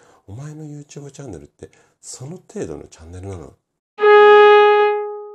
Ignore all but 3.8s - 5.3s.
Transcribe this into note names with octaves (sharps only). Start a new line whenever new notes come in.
G#4